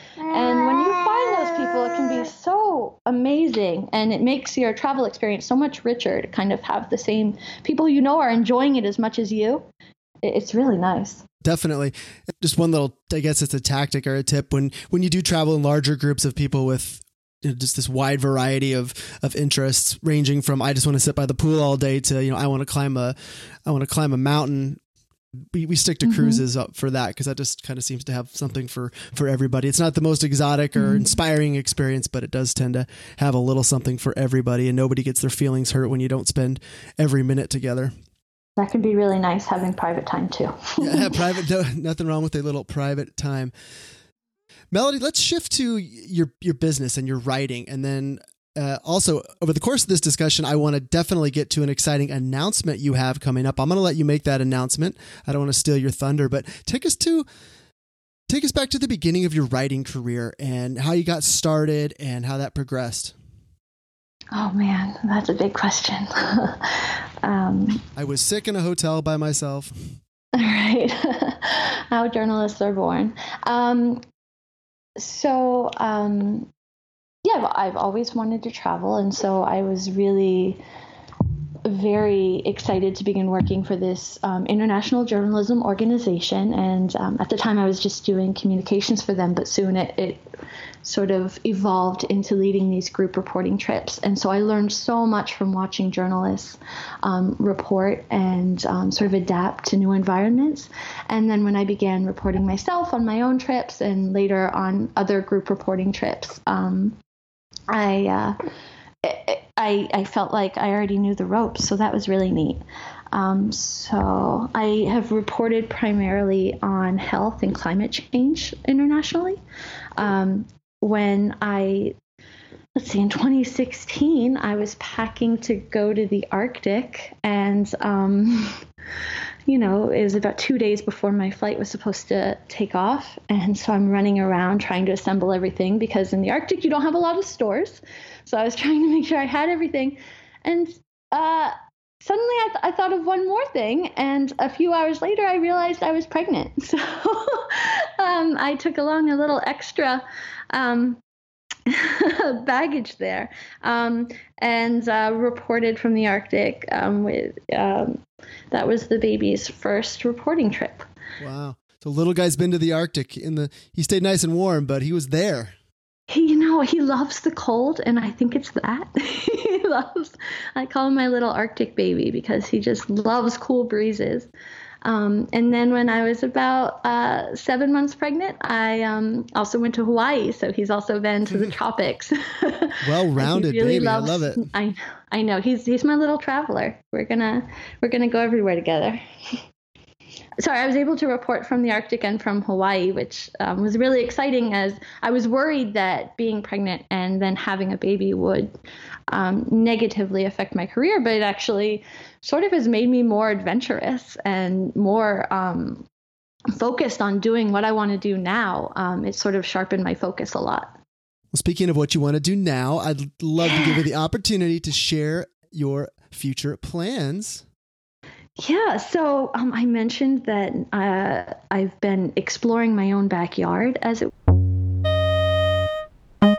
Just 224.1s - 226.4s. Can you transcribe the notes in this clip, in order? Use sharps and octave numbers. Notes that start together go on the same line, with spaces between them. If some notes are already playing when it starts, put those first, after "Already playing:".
F#2
D#5
G#3 D#5